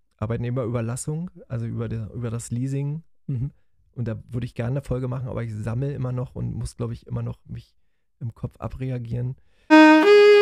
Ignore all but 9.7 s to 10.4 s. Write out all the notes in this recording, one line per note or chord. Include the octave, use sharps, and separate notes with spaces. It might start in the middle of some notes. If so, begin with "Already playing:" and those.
Already playing: D#4
G#4